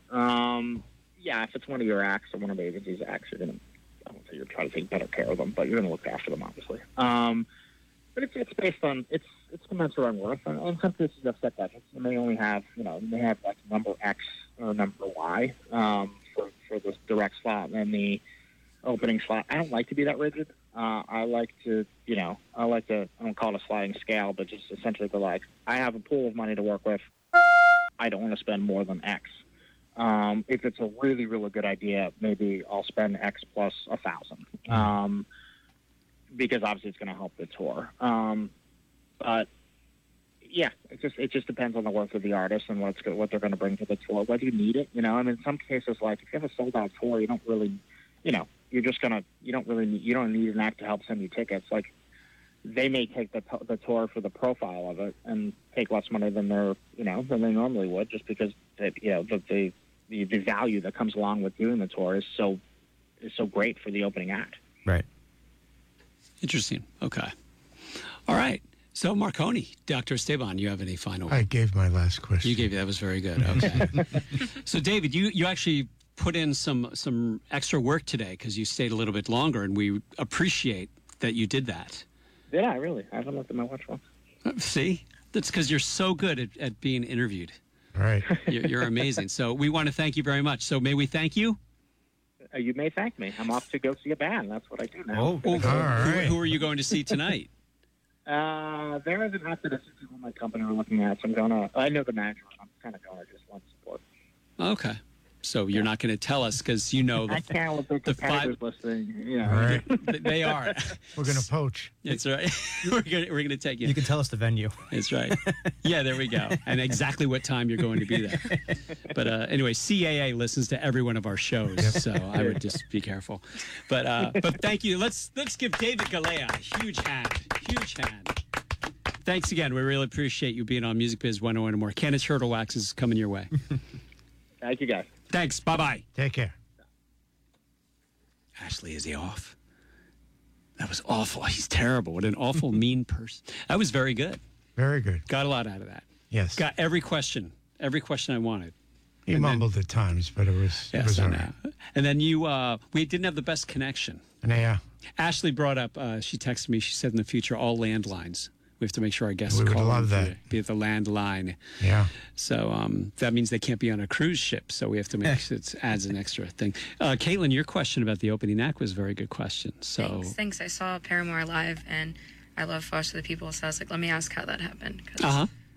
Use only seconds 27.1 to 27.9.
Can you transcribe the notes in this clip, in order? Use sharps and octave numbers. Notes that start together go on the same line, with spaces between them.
F5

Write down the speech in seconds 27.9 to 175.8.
I don't want to spend more than X. Um, if it's a really, really good idea, maybe I'll spend X plus a thousand, um, because obviously it's going to help the tour. Um, but yeah, it just it just depends on the work of the artist and what's what they're going to bring to the tour. Whether you need it, you know. I mean, in some cases, like if you have a sold out tour, you don't really, you know, you're just gonna you don't really need, you don't need an act to help send you tickets. Like they may take the the tour for the profile of it and take less money than they're you know than they normally would, just because they, you know the, the the the value that comes along with doing the tour is so is so great for the opening act. Right. Interesting. Okay. All right. So Marcone, Dr. Esteban, you have any final? I gave my last question. You gave that was very good. Okay. so David, you you actually put in some some extra work today because you stayed a little bit longer, and we appreciate that you did that. Yeah, really. I haven't looked at my watch once. See, that's because you're so good at, at being interviewed. All right. You're, you're amazing. so we want to thank you very much. So may we thank you? Uh, you may thank me. I'm off to go see a band. That's what I do now. Oh, Oh, All who, right. who are you going to see tonight? Uh, there is an act that a few in my company we're looking at, so I'm gonna. I know the manager. I'm kind of going to just want to support. Okay. So you're not going to tell us because you know I the, can't with the the competitors listening. You know. All right. they are. We're going to poach. That's right. we're going we're to take you. You can tell us the venue. That's right. Yeah, there we go. And exactly what time you're going to be there. But uh, anyway, CAA listens to every one of our shows, so I would just be careful. But uh, but thank you. Let's let's give David Galea a huge hand. Huge hand. Thanks again. We really appreciate you being on Music Biz 101 and more. Kenneth Turtle Wax is coming your way. Thank you, guys. Thanks. Bye bye. Take care. Ashley, is he off? That was awful. He's terrible. What an awful, mean person. That was very good. Very good. Got a lot out of that. Yes. Got every question, every question I wanted. he and then- mumbled at times, but it was, it was all right. And then you, uh, we didn't have the best connection. And yeah, Ashley brought up, uh, she texted me, she said in the future, all landlines. We have to make sure our guests We would call love that. to Be at the landline. yeah. So um, that means they can't be on a cruise ship. So we have to make it adds an extra thing. Uh, Caitlin, your question about the opening act was a very good question. So Thanks. Thanks. I saw Paramore live and I love Foster the People, so I was like, let me ask how that happened. Uh huh.